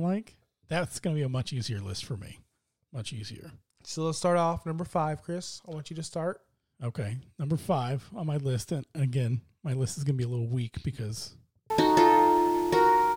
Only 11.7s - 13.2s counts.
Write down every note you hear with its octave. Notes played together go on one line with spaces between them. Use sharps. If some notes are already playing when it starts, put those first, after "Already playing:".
Already playing: A4
D#4 F#4
F4 A4
F#4 A#4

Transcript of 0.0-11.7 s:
like that's going to be a much easier list for me much easier So let's start off number five, Chris. I want you to start. okay number five on my list and again my list is going to be a little weak because